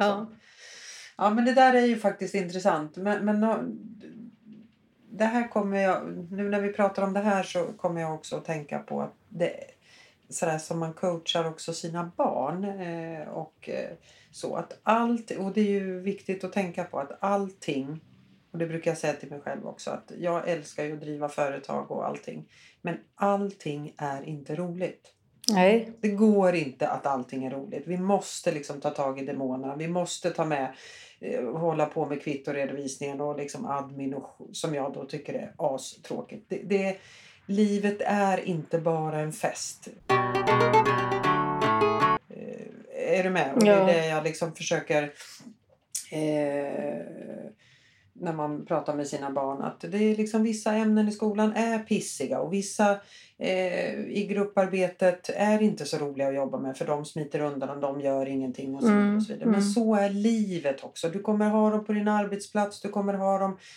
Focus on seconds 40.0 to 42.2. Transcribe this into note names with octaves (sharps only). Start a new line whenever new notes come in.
B2 G3 G4
G4
B2 G#3 A4
A#4
A4
B2 G3 G#4
G4
G4
D3 F#3 A3 G4
A2 E3 A3 G4
G#4
D3 F#3 A3